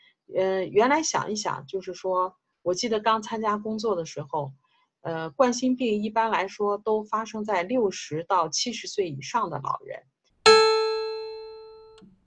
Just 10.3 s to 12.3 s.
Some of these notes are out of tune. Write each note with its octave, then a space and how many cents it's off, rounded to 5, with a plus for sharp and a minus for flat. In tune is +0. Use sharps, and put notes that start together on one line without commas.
A4 +0 G#5 -15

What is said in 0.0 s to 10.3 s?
嗯，原来想一想，就是说我记得刚参加工作的时候。呃，冠心病一般来说都发生在六十到七十岁以上的老人，